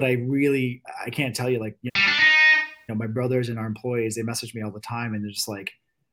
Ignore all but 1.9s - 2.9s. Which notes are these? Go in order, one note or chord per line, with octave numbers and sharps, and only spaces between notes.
G3
D4
D#4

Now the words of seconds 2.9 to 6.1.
know my brothers and our employees they message me all the time and they're just like